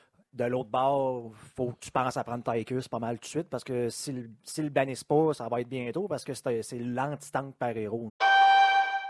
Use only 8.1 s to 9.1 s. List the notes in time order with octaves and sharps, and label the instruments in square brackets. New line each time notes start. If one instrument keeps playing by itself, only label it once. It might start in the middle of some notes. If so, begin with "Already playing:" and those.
[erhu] G5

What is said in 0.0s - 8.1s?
de l'autre bord, faut que tu penses à prendre Tychus pas mal tout de suite, parce que s'ils s'ils le bannissent pas, ça va être bientôt, parce que c'est l'anti-tank par héros.